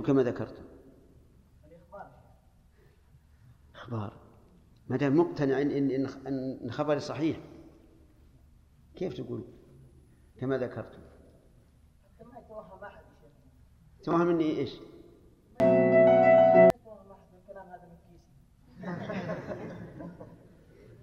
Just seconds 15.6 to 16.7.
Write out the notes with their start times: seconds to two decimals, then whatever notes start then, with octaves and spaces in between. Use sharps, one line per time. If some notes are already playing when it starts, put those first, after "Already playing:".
Already playing: B2 F#3 A3 C4 E5
15.92 E5
16.07 F#5
16.23 E5
16.38 F#5
16.54 C3 F#3 C4 E5